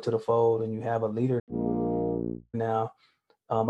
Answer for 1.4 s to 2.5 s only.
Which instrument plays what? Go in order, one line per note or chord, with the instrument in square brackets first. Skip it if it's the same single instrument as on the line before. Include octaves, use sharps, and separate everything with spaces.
[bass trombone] A#1 [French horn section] G#3 A#3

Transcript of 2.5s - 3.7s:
now, um,